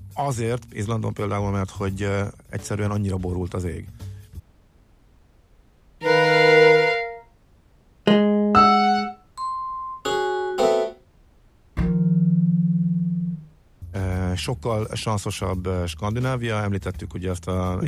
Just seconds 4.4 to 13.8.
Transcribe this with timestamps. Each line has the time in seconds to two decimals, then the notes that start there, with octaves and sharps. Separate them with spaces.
6.03 D#3 A#4 B4 F5
8.07 G#3
8.55 F#5 E6
9.38 C6
10.05 C#4 F#4 G#4
10.58 A3 B3 C4
11.77 D#3 F3